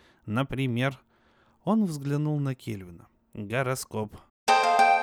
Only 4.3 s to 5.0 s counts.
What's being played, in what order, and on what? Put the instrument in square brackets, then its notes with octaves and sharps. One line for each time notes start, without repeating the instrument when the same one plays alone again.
[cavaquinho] A4 C5 D#5 G5
F5
G5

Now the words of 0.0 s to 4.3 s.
Например, он взглянул на Кельвина. Гороскоп.